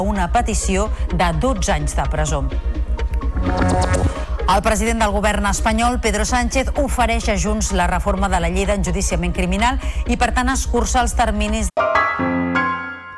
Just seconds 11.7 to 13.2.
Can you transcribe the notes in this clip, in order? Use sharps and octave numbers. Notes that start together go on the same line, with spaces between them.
D#5 E5 C6 D6 F6
C#6 D#6 E6 G#6 B6
F2
C6 F6 G#6 C#7